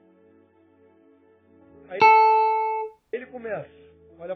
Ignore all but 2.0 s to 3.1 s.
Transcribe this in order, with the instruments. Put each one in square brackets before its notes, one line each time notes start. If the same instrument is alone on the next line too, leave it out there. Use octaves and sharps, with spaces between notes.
[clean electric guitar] A4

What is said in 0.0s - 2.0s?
Aí